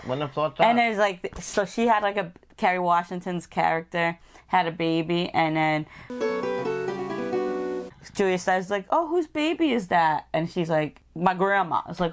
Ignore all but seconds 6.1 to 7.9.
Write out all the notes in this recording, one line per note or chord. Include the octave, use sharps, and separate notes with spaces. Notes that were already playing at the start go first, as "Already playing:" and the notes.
Already playing: B3
A4 C#5
F#2
G4 B4
C#3
F#4 A4
G3 G4
F#4
E4 G4
B3
D4 F#4
F#2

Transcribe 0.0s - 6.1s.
Wouldn't have thought that. And there's like, so she had like a Kerry Washington's character had a baby, and then